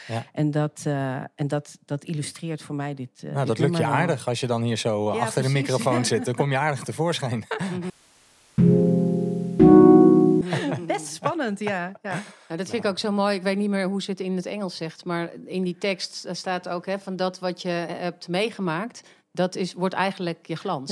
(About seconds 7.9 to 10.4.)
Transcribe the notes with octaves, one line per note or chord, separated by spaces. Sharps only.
C3 F3 G#3
E3 G3 B3 D#4 F#4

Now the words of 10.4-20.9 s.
Best spannend, ja. ja. Nou, dat vind ik ook zo mooi. Ik weet niet meer hoe ze het in het Engels zegt, maar in die tekst staat ook hè, van dat wat je hebt meegemaakt Dat is, wordt eigenlijk je glans.